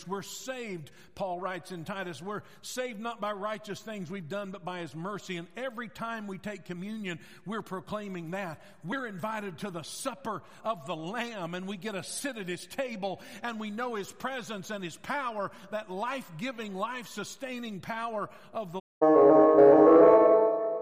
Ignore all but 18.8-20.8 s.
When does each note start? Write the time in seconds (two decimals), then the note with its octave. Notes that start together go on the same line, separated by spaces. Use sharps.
19.01 D#3
19.15 C#3
19.29 D#3
19.58 C#3
19.72 D#3
19.86 E3
20.01 A3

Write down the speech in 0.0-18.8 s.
We're saved, Paul writes in Titus. We're saved not by righteous things we've done, but by His mercy. And every time we take communion, we're proclaiming that. We're invited to the supper of the Lamb and we get a sit at His table and we know His presence and His power, that life-giving, life-sustaining power of the